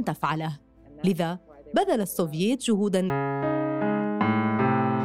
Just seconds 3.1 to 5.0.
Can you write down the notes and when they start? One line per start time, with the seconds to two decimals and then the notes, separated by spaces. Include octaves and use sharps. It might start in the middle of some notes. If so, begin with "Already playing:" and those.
Already playing: C#3
3.42 D#4
3.81 G#3
4.21 A2
4.59 C3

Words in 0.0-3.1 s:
تفعله. لذا بذل السوفييت جهودا